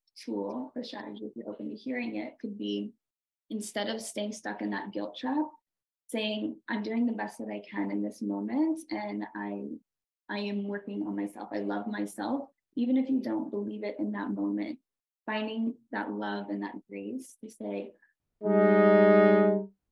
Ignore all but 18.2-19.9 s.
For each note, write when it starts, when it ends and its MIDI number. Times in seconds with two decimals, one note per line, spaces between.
18.44 19.59 55
18.44 19.59 56
18.44 19.59 63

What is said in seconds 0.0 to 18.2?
tool or strategy, if you're open to hearing it, could be instead of staying stuck in that guilt trap, saying, I'm doing the best that I can in this moment and I I am working on myself. I love myself, even if you don't believe it in that moment. Finding that love and that grace to say,